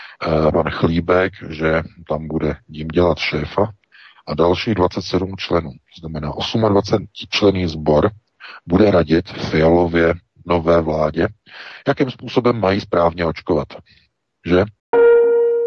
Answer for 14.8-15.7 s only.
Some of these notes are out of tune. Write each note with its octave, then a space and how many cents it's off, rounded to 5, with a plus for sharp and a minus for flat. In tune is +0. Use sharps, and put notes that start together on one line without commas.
A#4 +15